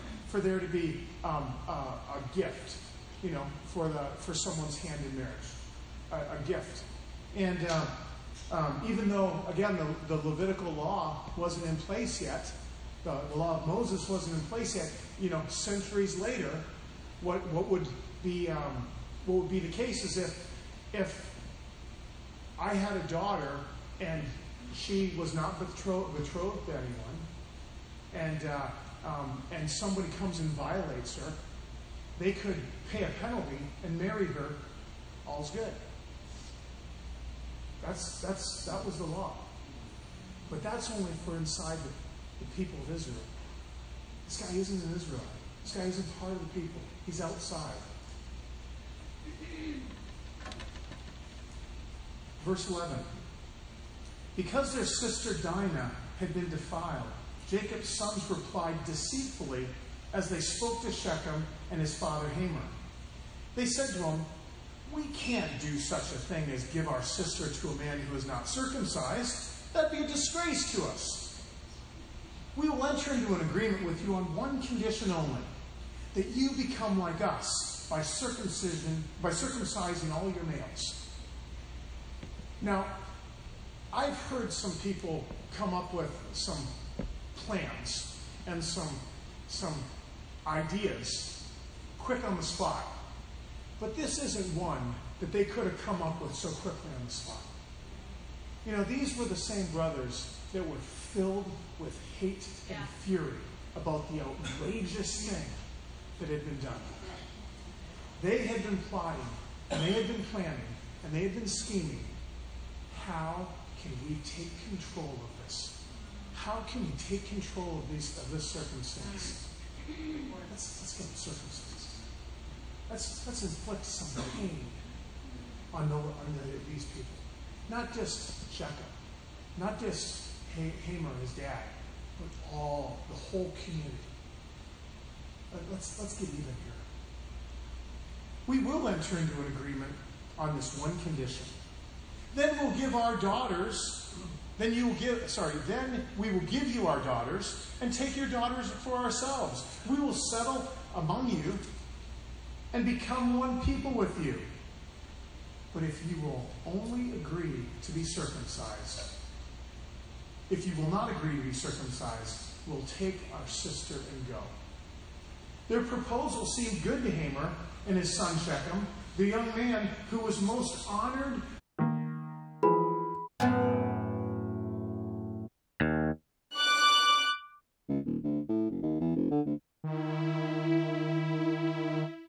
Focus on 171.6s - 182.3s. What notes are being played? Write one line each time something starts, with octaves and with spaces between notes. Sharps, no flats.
D#3 A#3
E3 F3 G#4 B5
F#2 A2 B3
D#2
D6 F#6
C#2
D#1
D2
A2
F#1
D#2
E2
F1
D3
D2
D#3 E4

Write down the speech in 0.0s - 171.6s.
for there to be um, a, a, gift, you know, for the for someone's hand in marriage, a, a gift, and. Uh, even though, again, the, Levitical law wasn't in place yet, the, the, law of Moses wasn't in place yet, you know, centuries later, what, what would be um, what would be the case is if if I had a daughter and she was not betrothed, betrothed to anyone, and uh, um, and somebody comes and violates her, they could pay a penalty and marry her. All's good. That's, that's, that was the law. But that's only for inside the, the people of Israel. This guy isn't an Israelite. This guy isn't part of the people. He's outside. Verse 11. Because their sister Dinah had been defiled, Jacob's sons replied deceitfully as they spoke to Shechem and his father Hamor. They said to him, we can't do such a thing as give our sister to a man who is not circumcised. That'd be a disgrace to us. We will enter into an agreement with you on one condition only that you become like us by circumcision, by circumcising all your males. Now, I've heard some people come up with some plans and some, some ideas quick on the spot. But this isn't one that they could have come up with so quickly on the spot. You know, these were the same brothers that were filled with hate and fury about the outrageous thing that had been done. They had been plotting, and they had been planning, and they had been scheming. How can we take control of this? How can we take control of, these, of this circumstance? Let's, let's get circumcised. Let's, let's inflict some pain on, the, on the, these people. Not just Shechem, not just Hamor, his dad, but all, the whole community. Let's, let's get even here. We will enter into an agreement on this one condition. Then we'll give our daughters, then you will give, sorry, then we will give you our daughters and take your daughters for ourselves. We will settle among you and become one people with you. But if you will only agree to be circumcised, if you will not agree to be circumcised, we'll take our sister and go. Their proposal seemed good to Hamor and his son Shechem, the young man who was most honored